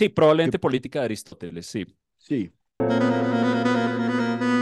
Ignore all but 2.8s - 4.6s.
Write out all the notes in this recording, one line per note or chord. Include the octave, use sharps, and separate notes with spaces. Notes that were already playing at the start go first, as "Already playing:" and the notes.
Already playing: A#2 F#3 A3 C4
A#3
B3
A#3
B3
A#3
B3
A#3
B3
A#3
B3
A#3
B3
A#3
B3